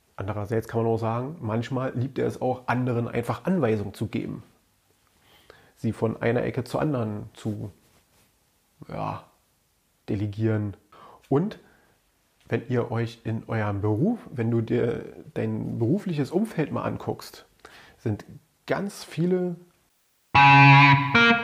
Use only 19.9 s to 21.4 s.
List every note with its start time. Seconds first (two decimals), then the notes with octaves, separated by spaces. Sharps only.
20.35 C#3
21.15 A#3